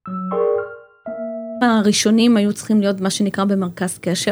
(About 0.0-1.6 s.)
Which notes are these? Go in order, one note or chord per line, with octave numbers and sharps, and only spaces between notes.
F#3 E6
G#4 A#4 D5 G5 C6 C#6
F6
A#3 E5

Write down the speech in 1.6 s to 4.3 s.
הראשונים היו צריכים להיות מה שנקרא במרכז קשר,